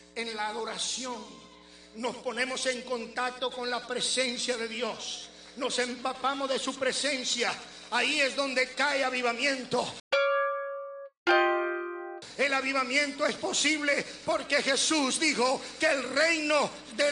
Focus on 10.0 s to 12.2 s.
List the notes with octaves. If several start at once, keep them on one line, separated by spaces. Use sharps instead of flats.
C#5 D6 F6
F4 G4 D#5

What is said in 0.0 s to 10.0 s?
en la adoración, nos ponemos en contacto con la presencia de Dios, nos empapamos de su presencia, Ahí es donde cae avivamiento.